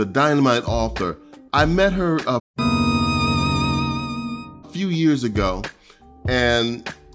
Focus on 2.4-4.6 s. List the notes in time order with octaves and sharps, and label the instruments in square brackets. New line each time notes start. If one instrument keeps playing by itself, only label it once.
[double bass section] F#1 D#2 C#3 [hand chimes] A#3 B3 [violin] D#4 D#6